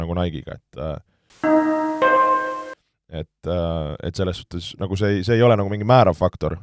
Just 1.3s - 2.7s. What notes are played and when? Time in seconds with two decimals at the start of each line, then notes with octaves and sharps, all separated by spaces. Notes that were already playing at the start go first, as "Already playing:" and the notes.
1.44 D#4
2.02 C5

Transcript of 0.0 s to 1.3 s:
nagu Nike'iga, et äh,